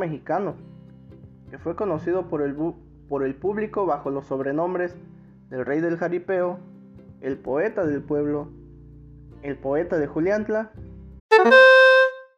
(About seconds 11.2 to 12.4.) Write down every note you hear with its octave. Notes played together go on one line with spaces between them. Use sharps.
A4
F#4
A#3
C5